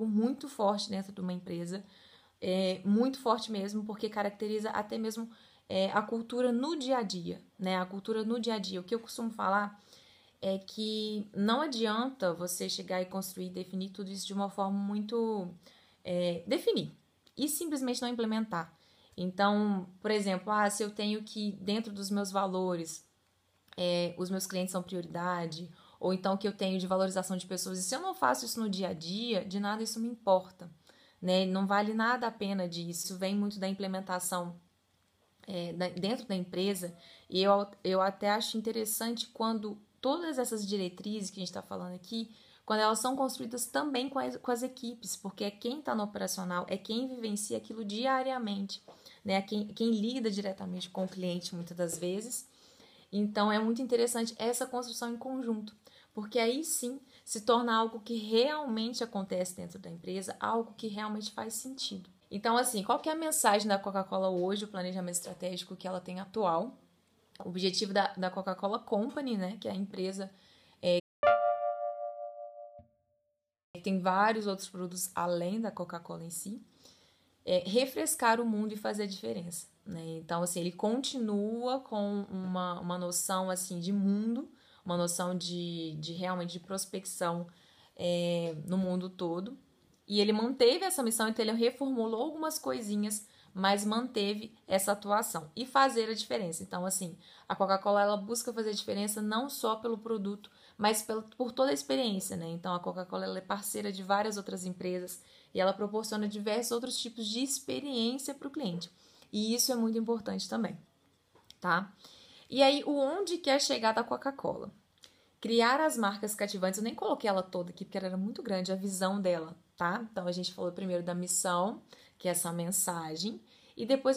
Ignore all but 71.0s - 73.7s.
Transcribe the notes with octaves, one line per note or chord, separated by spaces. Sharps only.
D5 F5